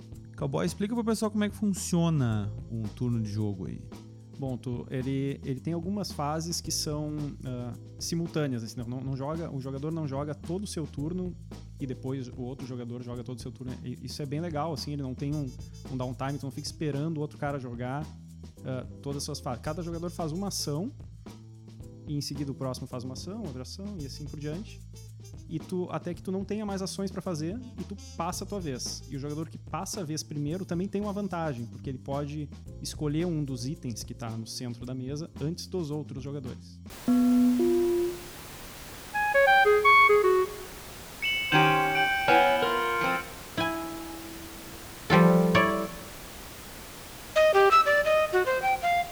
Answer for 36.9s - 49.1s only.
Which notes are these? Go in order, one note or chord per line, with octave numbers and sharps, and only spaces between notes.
B3
F4
G#5
C#5
G5
G#4
C#6
G#4
F#4
C#7 E7 F#7
D#3 C#4 G4 C5 G6 E7 F#7
G5 D7 F#7
B3 E4 C#5 F#5 G#5 F6 C#7 E7
F4 A#4
F3 C4
E4 G#5
F3 G3 F4 A4
E4 C#5 D5
D#5
G4
E6
D5
D#5
F#4
C5
G5
F5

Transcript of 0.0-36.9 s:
Cowboy, explica pro pessoal como é que funciona um turno de jogo aí. Bom, tu, ele, ele tem algumas fases que são uh, simultâneas. Assim, não, não joga, o jogador não joga todo o seu turno e depois o outro jogador joga todo o seu turno. Isso é bem legal, assim, ele não tem um, um downtime, tu não fica esperando o outro cara jogar uh, todas as suas fases. Cada jogador faz uma ação e em seguida o próximo faz uma ação, outra ação e assim por diante e tu até que tu não tenha mais ações para fazer e tu passa a tua vez. E o jogador que passa a vez primeiro também tem uma vantagem, porque ele pode escolher um dos itens que está no centro da mesa antes dos outros jogadores.